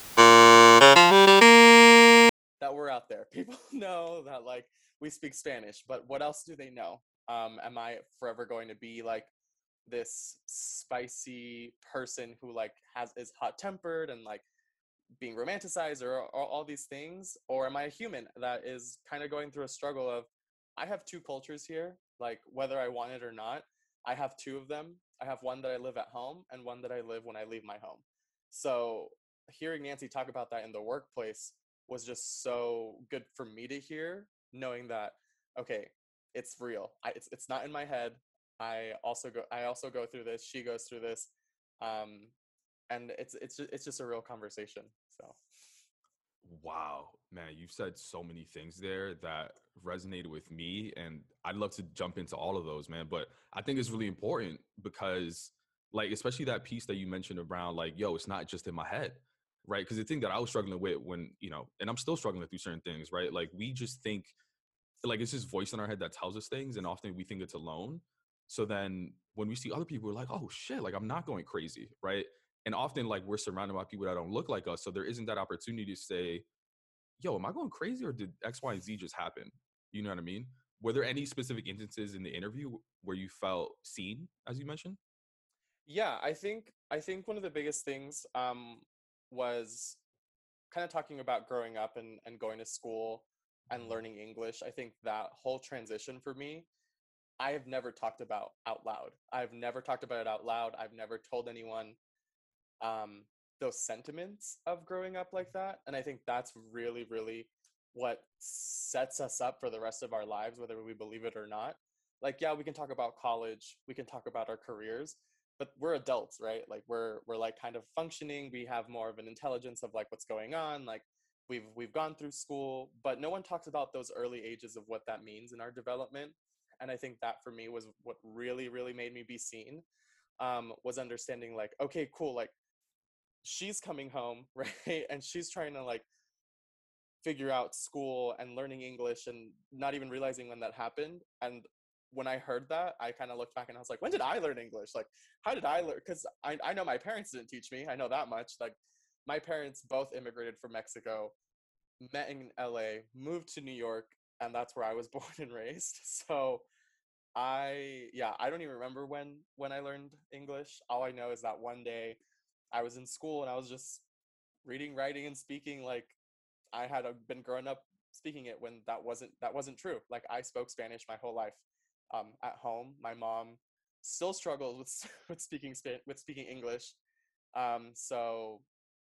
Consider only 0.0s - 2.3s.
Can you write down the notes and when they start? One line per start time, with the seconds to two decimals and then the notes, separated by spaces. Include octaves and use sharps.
0.18 A#2
0.81 C#3
0.96 F3
1.11 G3
1.27 G3
1.41 A#3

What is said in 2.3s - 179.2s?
that we're out there. People know that like we speak Spanish, but what else do they know? Um, am I forever going to be like this spicy person who like has is hot tempered and like being romanticized or, or all these things? Or am i a human that is kind of going through a struggle of i have two cultures here like whether i want it or not i have two of them. I have one that i live at home and one that i live when i leave my home. So hearing nancy talk about that in the workplace was just so good for me to hear knowing that okay it's real. I, it's, it's not in my head. I also go i also go through this she goes through this um, and it's it's just, it's just a real conversation so. Wow man you've said so many things there that resonated with me and i'd love to jump into all of those man but i think it's really important because like especially that piece that you mentioned around like yo it's not just in my head right? Because the thing that i was struggling with when you know and i'm still struggling through certain things right? Like we just think like it's this voice in our head that tells us things and often we think it's alone. So then when we see other people we're like oh shit like i'm not going crazy right? And often like we're surrounded by people that don't look like us so there isn't that opportunity to say yo am i going crazy or did x y and z just happen? You know what i mean? Were there any specific instances in the interview where you felt seen as you mentioned? Yeah i think i think one of the biggest things um, was kind of talking about growing up and, and going to school and learning english i think that whole transition for me i have never talked about out loud i've never talked about it out loud i've never told anyone um, those sentiments of growing up like that. And I think that's really, really what sets us up for the rest of our lives, whether we believe it or not. Like, yeah, we can talk about college, we can talk about our careers, but we're adults, right? Like we're we're like kind of functioning. We have more of an intelligence of like what's going on. Like we've we've gone through school, but no one talks about those early ages of what that means in our development. And I think that for me was what really, really made me be seen. Um, was understanding like, okay, cool, like she's coming home right and she's trying to like figure out school and learning english and not even realizing when that happened and when i heard that i kind of looked back and i was like when did i learn english like how did i learn because I, I know my parents didn't teach me i know that much like my parents both immigrated from mexico met in la moved to new york and that's where i was born and raised so i yeah i don't even remember when when i learned english all i know is that one day I was in school and I was just reading, writing, and speaking like I had uh, been growing up speaking it when that wasn't that wasn't true. Like I spoke Spanish my whole life um, at home. My mom still struggles with with speaking with speaking English. Um, so